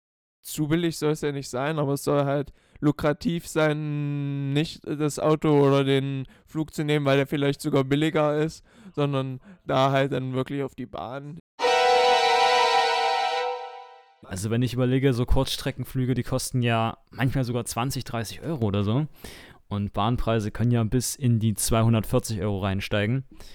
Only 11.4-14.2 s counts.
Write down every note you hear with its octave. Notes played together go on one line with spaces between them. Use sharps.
A#4 B4 E5 F#5 G5